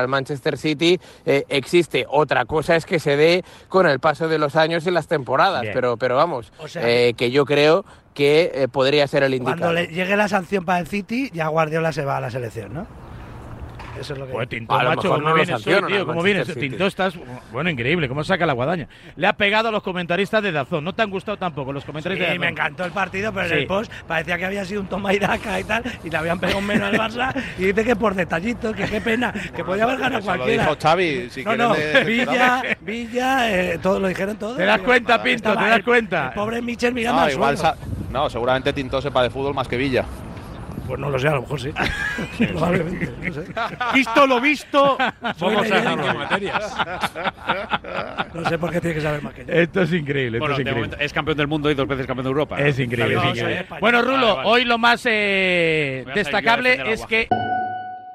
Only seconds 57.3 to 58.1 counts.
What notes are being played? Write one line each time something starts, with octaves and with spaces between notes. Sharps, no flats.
F#5